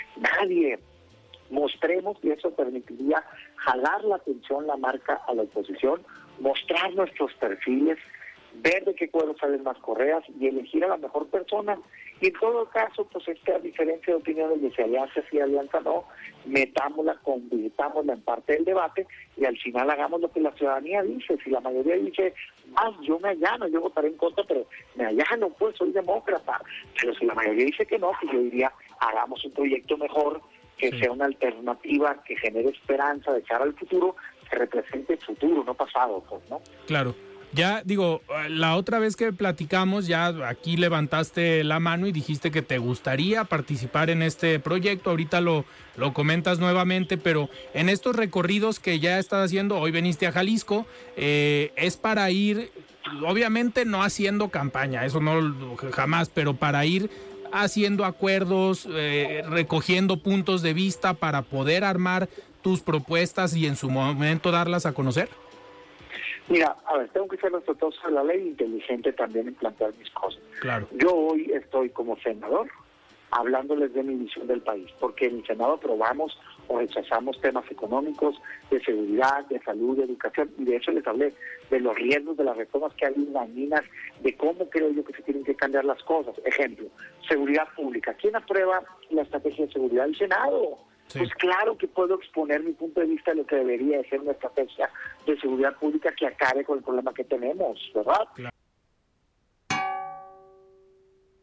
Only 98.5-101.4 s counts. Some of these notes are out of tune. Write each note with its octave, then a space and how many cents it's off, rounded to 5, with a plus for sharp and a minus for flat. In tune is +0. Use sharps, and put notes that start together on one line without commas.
G4 -40 C#5 +30 G#5 +0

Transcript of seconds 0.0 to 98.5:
Nadie. Mostremos, y eso permitiría jalar la atención, la marca a la oposición, mostrar nuestros perfiles, ver de qué cuero salen más correas y elegir a la mejor persona. Y en todo caso, pues esta diferencia de opiniones de si alianza sí, alianza no, metámosla, convirtámosla en parte del debate y al final hagamos lo que la ciudadanía dice. Si la mayoría dice, ah, yo me allano, yo votaré en contra, pero me allano, pues soy demócrata. Pero si la mayoría dice que no, pues yo diría, hagamos un proyecto mejor, que sea una alternativa, que genere esperanza de cara al futuro, que represente el futuro, no pasado, pues, ¿no? Claro. Ya digo, la otra vez que platicamos, ya aquí levantaste la mano y dijiste que te gustaría participar en este proyecto. Ahorita lo, lo comentas nuevamente, pero en estos recorridos que ya estás haciendo, hoy veniste a Jalisco, eh, es para ir, obviamente no haciendo campaña, eso no jamás, pero para ir haciendo acuerdos, eh, recogiendo puntos de vista para poder armar tus propuestas y en su momento darlas a conocer. Mira, a ver, tengo que ser respetuoso de la ley inteligente también en plantear mis cosas. Claro. Yo hoy estoy como senador hablándoles de mi visión del país, porque en el Senado aprobamos o rechazamos temas económicos, de seguridad, de salud, de educación, y de hecho les hablé de los riesgos de las reformas que hay dañinas, de cómo creo yo que se tienen que cambiar las cosas. Ejemplo, seguridad pública. ¿Quién aprueba la estrategia de seguridad? El Senado. Pues claro que puedo exponer mi punto de vista de lo que debería ser una estrategia de seguridad pública que acabe con el problema que tenemos, ¿verdad?